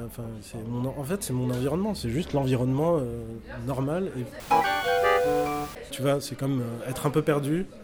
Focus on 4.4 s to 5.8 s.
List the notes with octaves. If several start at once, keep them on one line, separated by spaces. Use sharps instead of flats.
E3 A#3 C#4 G5 G#5 B5 E6
D4 G4 C#6 F#6
B4 F5 G5
G4 G#4 D5
D3
D6